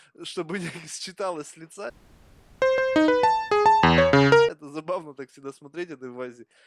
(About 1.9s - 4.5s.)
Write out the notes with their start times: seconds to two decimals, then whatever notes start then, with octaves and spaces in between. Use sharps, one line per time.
2.62 C5
2.78 C5
2.96 D#4
3.08 B4
3.23 A5
3.51 G#4
3.66 A5
3.83 E2
3.98 C#5
4.13 C#3
4.32 A#4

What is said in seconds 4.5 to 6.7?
Это забавно так всегда смотреть этой вазе.